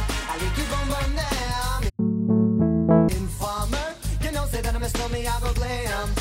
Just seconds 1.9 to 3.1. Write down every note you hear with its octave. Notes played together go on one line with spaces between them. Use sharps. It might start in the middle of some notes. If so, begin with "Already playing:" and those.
A2 F#3 A3
A2 F#3 A3
E2 E3 A3 E4
E3 A3 E4